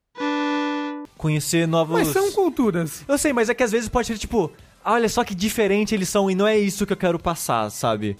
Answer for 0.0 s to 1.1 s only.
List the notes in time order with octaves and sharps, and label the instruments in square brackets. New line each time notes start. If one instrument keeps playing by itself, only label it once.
[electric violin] D4 B4